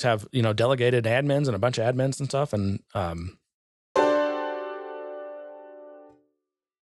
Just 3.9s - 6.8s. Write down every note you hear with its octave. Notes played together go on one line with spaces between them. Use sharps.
D4 F#4 G4 A4 C5 D5